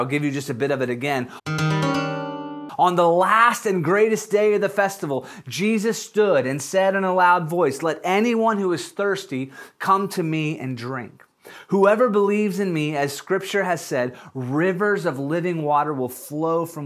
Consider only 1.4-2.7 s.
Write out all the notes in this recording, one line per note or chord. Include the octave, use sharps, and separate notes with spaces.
D#3
D#3
G3
C#4
D4